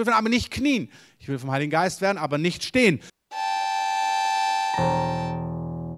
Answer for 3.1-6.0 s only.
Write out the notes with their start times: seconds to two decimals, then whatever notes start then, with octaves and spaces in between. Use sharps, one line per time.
3.33 G5 A5
4.74 E1 A#5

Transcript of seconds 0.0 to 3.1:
werden, aber nicht knien. Ich will vom Heiligen Geist werden, aber nicht stehen.